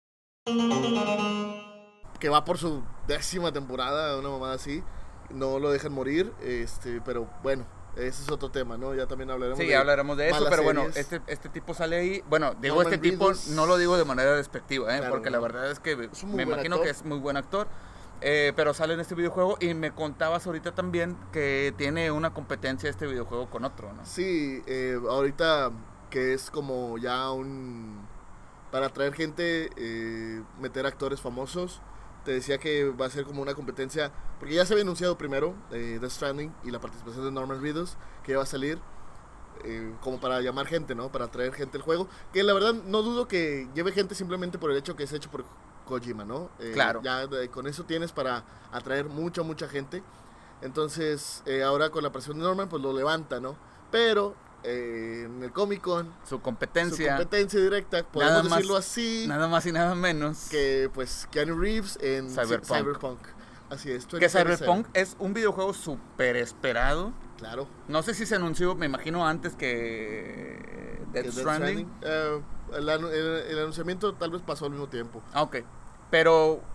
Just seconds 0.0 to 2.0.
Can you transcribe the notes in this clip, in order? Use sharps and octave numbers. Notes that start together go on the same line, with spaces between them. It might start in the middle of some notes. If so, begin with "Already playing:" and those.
A#3
A#3
C3 C4
A#3
G#3
G#3
G#3